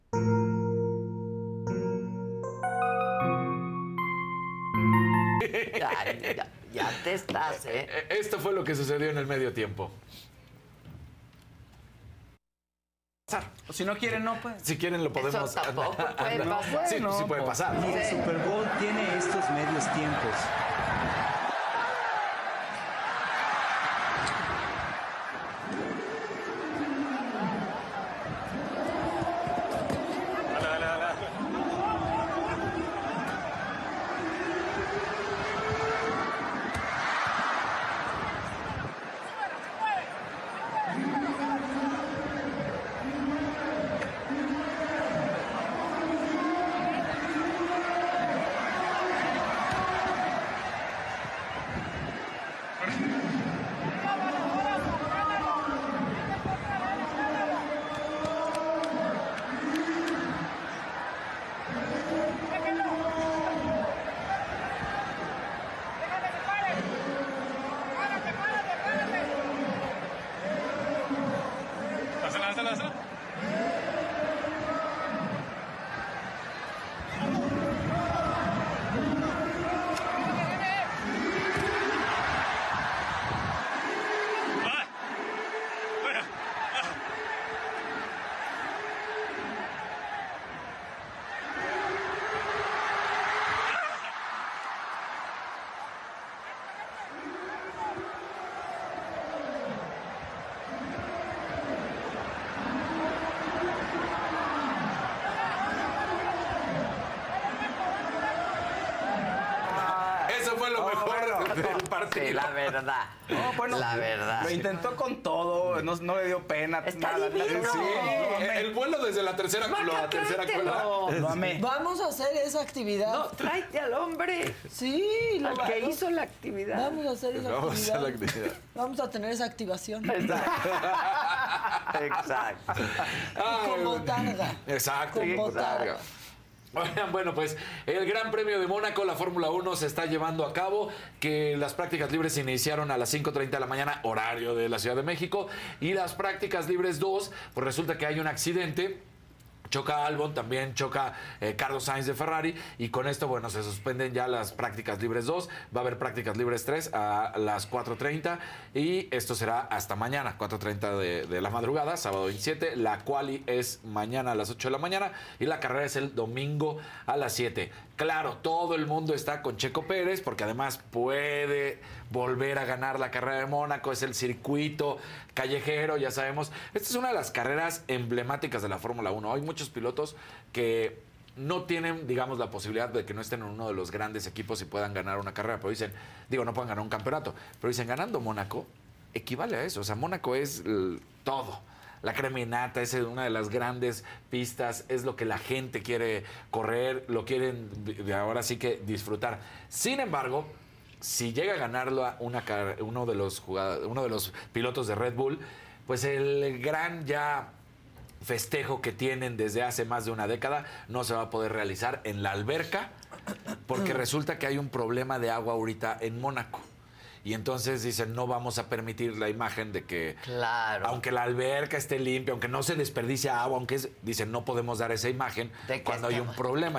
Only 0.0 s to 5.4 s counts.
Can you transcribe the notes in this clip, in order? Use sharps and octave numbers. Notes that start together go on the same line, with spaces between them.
A2 F3 A#4
A#2 F#3 A#4
C5
F#5
D#6
D#6
C3 F3 C#6
C6
A2 F3 C6
A#5
A5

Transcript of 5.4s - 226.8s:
Ya, ya, ya te estás, ¿eh? Esto fue lo que sucedió en el medio tiempo. Si no quieren, no, pues. Si quieren lo podemos. Eso tampoco puede No, pasar. Sí, sí puede pasar. Y el Super Bowl tiene estos medios tiempos. Eso fue lo mejor del partido. Sí, la verdad. No, bueno, la verdad. Lo intentó con todo, no, no le dio pena. Está nada. divino. Sí, el vuelo desde la tercera, la tercera lo, amé. Vamos a hacer esa actividad. No, tráete al hombre. Sí, lo Al que hizo la actividad. Vamos a hacer esa Vamos a hacer actividad. la actividad. Vamos a tener esa activación. Exacto. Ay, Con botarga. Exacto, Con con botarga. botarga. Oigan, bueno, pues el Gran Premio de Mónaco, la Fórmula 1 se está llevando a cabo, las prácticas libres se iniciaron a las 5.30 de la mañana, horario de la Ciudad de México, y las prácticas libres 2, pues resulta que hay un accidente. Choca Albon, también choca eh, Carlos Sainz de Ferrari y con esto, bueno, se suspenden ya las prácticas libres 2, va a haber prácticas libres 3 a las 4.30 y esto será hasta mañana, 4.30 de, de la madrugada, sábado 27, la quali es mañana a las 8 de la mañana y la carrera es el domingo a las 7. Claro, todo el mundo está con Checo Pérez porque además puede volver a ganar la carrera de Mónaco, es el circuito callejero, ya sabemos. Esta es una de las carreras emblemáticas de la Fórmula 1. Hay muchos pilotos que no tienen, digamos, la posibilidad de que no estén en uno de los grandes equipos y puedan ganar una carrera, pero dicen, digo, no puedan ganar un campeonato, pero dicen, ganando Mónaco, equivale a eso. O sea, Mónaco es todo. La creminata es una de las grandes pistas, es lo que la gente quiere correr, lo quieren de ahora sí que disfrutar. Sin embargo, si llega a ganarlo a una uno de los uno de los pilotos de Red Bull, pues el gran ya festejo que tienen desde hace más de una década no se va a poder realizar en la alberca porque resulta que hay un problema de agua ahorita en Mónaco. Y entonces dicen, no vamos a permitir la imagen de que, Claro. aunque la alberca esté limpia, aunque no se desperdicie agua, aunque es, dicen, no podemos dar esa imagen De cuando hay un problema.